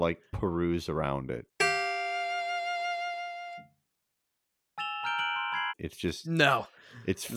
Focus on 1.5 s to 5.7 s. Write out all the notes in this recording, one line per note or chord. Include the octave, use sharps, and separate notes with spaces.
G4 F5
G#5 E6 A6 E7 F7 G7
G#5 A#5 F6 G6 D7 G7
F#6 D7 F#7
C6
B5 G#6 C7 F#7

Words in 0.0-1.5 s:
like peruse around it.